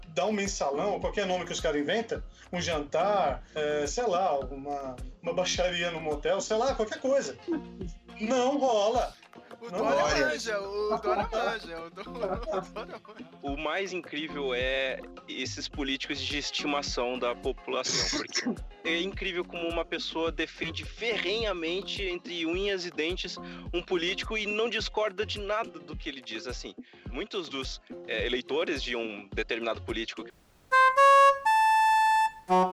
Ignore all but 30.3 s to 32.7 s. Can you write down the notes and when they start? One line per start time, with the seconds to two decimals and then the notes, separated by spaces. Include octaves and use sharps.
30.72 C5
30.97 C#5
31.46 A5
32.49 F#3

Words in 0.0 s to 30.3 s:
dar um mensalão, qualquer nome que os caras inventam, um jantar, é, sei lá, uma, uma baixaria no motel, sei lá, qualquer coisa. Não rola. O Não Dória rola. manja, o Dória manja, o Dória manja. O mais incrível é esses políticos de estimação da população, porque é incrível como uma pessoa defende ferrenhamente, entre unhas e dentes, um político e não discorda de nada do que ele diz. Assim, muitos dos é, eleitores de um determinado político, que